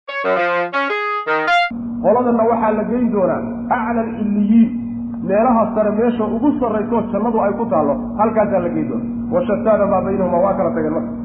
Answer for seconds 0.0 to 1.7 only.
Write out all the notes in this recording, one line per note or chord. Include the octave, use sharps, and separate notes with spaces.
C#5
F#2
F3
C#4
G#4
D#3
F5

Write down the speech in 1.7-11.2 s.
qoladanna waxaa la geyn doonaa acla alcilliyiin meelaha sare meesha ugu sarrayso jannadu ay ku taallo. Halkaasaa la geyn doona washataana maa baynahuma waa kala tageen marka.